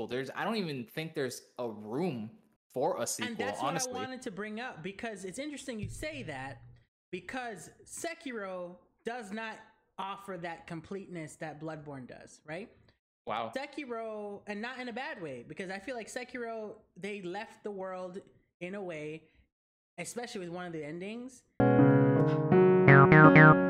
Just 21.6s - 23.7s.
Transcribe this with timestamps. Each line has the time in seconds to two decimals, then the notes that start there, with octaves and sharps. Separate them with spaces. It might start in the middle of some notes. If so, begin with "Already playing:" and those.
Already playing: B2 G#3 C#4 F#4
21.79 C#3
22.16 D#3
22.52 F#3
22.87 C#3 F#3
23.12 D#3
23.24 C#4
23.35 D#3